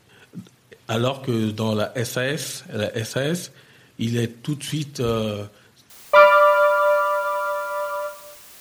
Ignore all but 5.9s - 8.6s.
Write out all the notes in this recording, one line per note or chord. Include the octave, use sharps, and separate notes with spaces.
D5 B5 D6 F6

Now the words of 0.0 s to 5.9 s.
Alors que dans la SAS, la SAS, il est tout de suite euh,